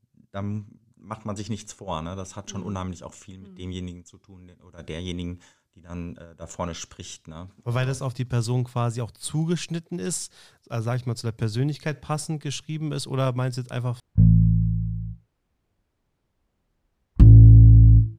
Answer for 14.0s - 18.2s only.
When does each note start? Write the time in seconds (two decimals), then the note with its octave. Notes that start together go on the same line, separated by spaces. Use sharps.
14.18 A1
17.20 A1